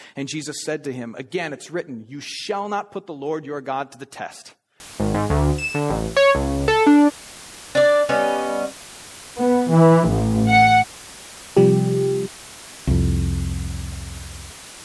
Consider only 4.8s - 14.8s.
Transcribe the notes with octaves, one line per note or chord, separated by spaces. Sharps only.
G#1
G#2
D2
E7
D3
A1
C#5
C#2
A4
D4
D4 D5
G3 B3 C#4 D#5
B3
E3
A1
F#5
C3 F3 G3 G4
C2 F2